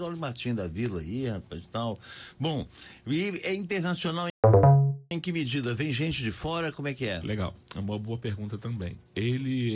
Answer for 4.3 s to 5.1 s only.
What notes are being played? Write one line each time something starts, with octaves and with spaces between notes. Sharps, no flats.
A2
G2
C#3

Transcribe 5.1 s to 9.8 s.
em que medida? Vem gente de fora, como é que é? Legal, é uma boa pergunta também. Ele